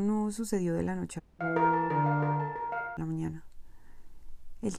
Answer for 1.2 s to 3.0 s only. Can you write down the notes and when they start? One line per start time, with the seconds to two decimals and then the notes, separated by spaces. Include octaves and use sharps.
1.40 E3 F5
1.56 A#4
1.73 A5
1.89 D3 A#4
2.06 F5
2.22 A#4
2.40 A5
2.56 A#4
2.72 F5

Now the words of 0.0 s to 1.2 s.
no sucedió de la noche